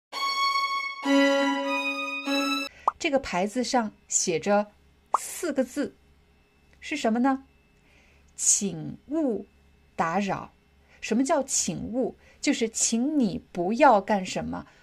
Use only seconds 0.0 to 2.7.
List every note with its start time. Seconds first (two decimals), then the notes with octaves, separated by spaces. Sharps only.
0.13 C#6
1.04 C#4 B5
1.65 D#6
2.26 C#4 E6